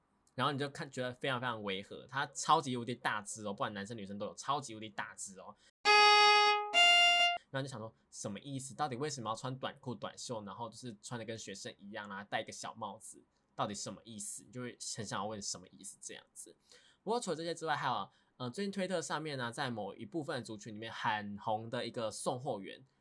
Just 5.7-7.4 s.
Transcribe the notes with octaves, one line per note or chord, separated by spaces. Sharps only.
G#4
F5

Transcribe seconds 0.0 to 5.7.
然后你就看觉得非常非常违和。他超级无敌大只哦，不管男生女生都有超级无敌大只哦，